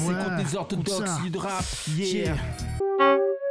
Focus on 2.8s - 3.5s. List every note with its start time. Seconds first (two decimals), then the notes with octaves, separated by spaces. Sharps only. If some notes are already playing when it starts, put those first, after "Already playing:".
Already playing: G4
2.99 C#4 C#5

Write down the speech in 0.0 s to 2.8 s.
Ouais, Écoute les écoute orthodoxes de rap. Yeah. Yeah.